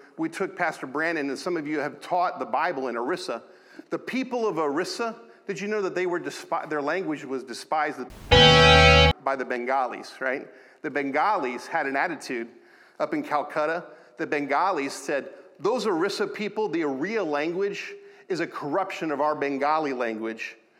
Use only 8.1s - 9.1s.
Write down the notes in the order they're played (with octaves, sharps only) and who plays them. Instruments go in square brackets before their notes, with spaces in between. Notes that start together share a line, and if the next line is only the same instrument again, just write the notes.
[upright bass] D#2 B2 [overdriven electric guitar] C#4 [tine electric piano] B4 [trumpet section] E5 G5